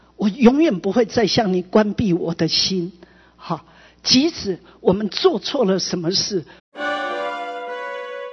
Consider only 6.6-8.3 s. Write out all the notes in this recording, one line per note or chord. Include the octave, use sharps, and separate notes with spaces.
D4 F4 C#5 D5 F#5 G5
B4 F5
B4 C#5